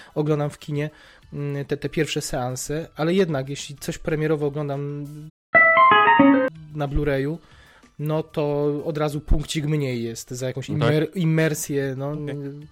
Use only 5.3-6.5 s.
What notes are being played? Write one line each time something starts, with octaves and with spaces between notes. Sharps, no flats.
E5
C6
G#4
A#5
C#4
C5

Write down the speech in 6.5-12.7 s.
na Blu-rayu, no to od razu punkcik mniej jest za jakąś No tak. immer, immersję, no,